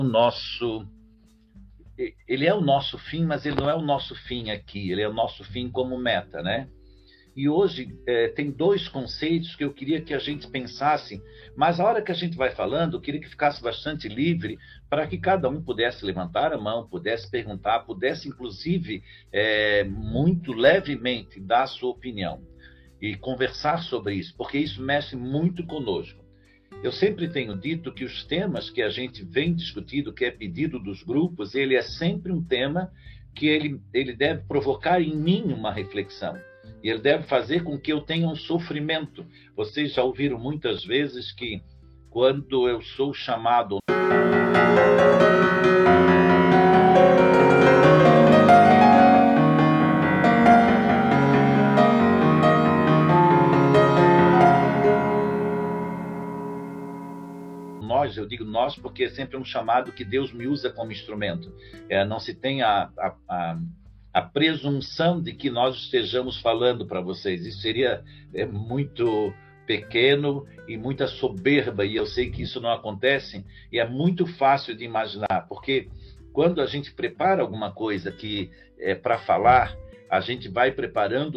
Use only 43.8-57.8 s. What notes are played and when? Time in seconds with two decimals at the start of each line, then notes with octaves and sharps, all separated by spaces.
43.88 F#3 G#4
44.10 A#1
44.32 A#1
44.54 A#1 G#4
44.76 A#1 C5
44.98 A#1 C#5
45.12 C#5
45.20 F#3 D#5
45.42 F#3
45.64 F#3
45.86 F2 F5
46.08 F2
46.29 F2
46.52 F#3 F#5
46.73 C#2 F#5
46.95 C4 C#5
47.17 F#3 A#4
47.34 A#4
47.39 C#3
47.50 A#4
47.61 F#3 C5
47.83 D#3 C#5
48.00 C5
48.05 A#3
48.16 C#5
48.27 G#2
48.32 D#5
48.49 A#3 F5
48.65 F#5
48.70 A#3
48.81 G#5
48.93 C#4
48.98 F#5
49.15 A#3
49.36 D#3
49.58 D#3
49.80 F#1
50.02 F#1
50.24 A#3
50.46 C#2 F5
50.68 C#2
50.89 C#2
51.11 C#3
51.33 C#2
51.55 G#3
51.77 A#3 D#5
51.99 F#2
52.22 D#3
52.43 A#3 D#5
52.65 F#2
52.87 D#3
53.09 F3
53.30 C#3
53.53 C#3
53.74 C#3 D#5
53.97 F3
54.18 F1
54.33 F#5
54.40 C#3 F5
54.62 G#3
54.84 G#3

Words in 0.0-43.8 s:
nosso, ele é o nosso fim, mas ele não é o nosso fim aqui, ele é o nosso fim como meta, né? E hoje é, tem dois conceitos que eu queria que a gente pensasse, mas a hora que a gente vai falando, eu queria que ficasse bastante livre para que cada um pudesse levantar a mão, pudesse perguntar, pudesse, inclusive, é, muito levemente dar a sua opinião e conversar sobre isso, porque isso mexe muito conosco. Eu sempre tenho dito que os temas que a gente vem discutindo, que é pedido dos grupos, ele é sempre um tema que ele, ele deve provocar em mim uma reflexão. E ele deve fazer com que eu tenha um sofrimento. Vocês já ouviram muitas vezes que quando eu sou chamado,